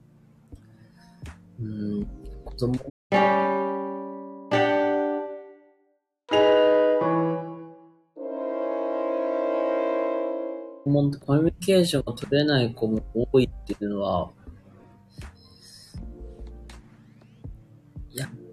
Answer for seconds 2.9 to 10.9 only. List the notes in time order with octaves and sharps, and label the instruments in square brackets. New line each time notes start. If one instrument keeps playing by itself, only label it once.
[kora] G3 C#4 G4
D4 G4 F#5
[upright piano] D#4 G#4 F7 [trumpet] B4
[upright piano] E3 [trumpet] C#5
[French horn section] C#4 D#4 E4 A#4 C5